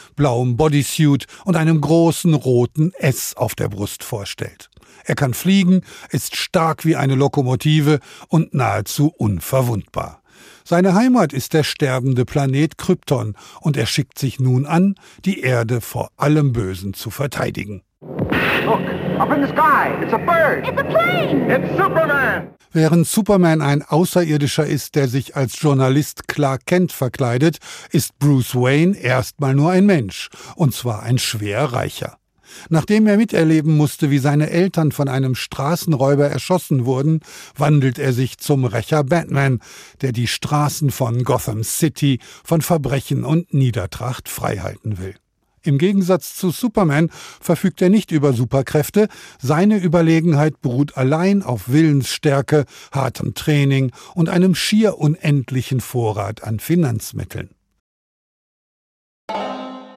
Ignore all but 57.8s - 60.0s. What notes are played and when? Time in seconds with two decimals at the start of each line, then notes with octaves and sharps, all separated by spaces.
59.29 A3
59.35 G#3
59.40 C4